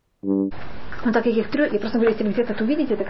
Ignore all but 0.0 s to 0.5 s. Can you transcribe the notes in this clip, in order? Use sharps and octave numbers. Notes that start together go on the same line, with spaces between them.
G2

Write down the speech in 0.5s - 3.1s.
Но так как их трех, я просто говорю, если вы где-то это увидите, так